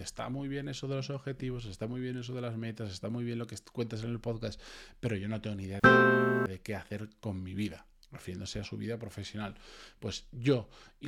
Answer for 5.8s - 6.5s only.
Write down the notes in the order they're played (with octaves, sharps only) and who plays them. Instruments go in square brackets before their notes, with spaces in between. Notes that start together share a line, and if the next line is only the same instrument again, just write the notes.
[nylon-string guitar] B2 A3 C4 G4 C5 [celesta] E6 G6